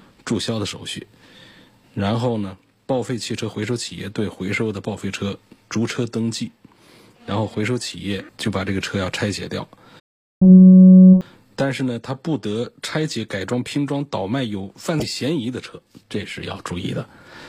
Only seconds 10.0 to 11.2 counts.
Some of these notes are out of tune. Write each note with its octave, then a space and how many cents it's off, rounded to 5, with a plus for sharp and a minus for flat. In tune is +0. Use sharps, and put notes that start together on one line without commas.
F#3 +5